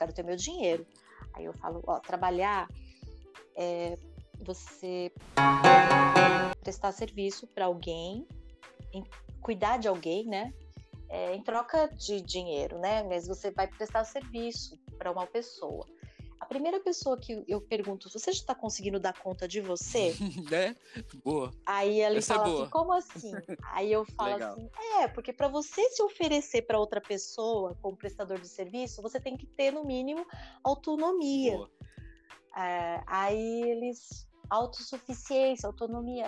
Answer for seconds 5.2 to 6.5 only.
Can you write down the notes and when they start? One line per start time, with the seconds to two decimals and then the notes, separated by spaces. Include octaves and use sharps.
5.37 C#3
5.64 F#3 C4
5.90 C#3
6.16 F#3 C4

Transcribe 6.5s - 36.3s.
prestar serviço para alguém, em, cuidar de alguém, né? É, em troca de dinheiro, né? Mas você vai prestar serviço para uma pessoa. A primeira pessoa que eu pergunto, você já está conseguindo dar conta de você? né? Boa. Aí ele Essa é fala é assim, como assim? Aí eu falo Legal. assim, é, porque para você se oferecer para outra pessoa como prestador de serviço, você tem que ter no mínimo autonomia. É, aí eles autossuficiência, autonomia.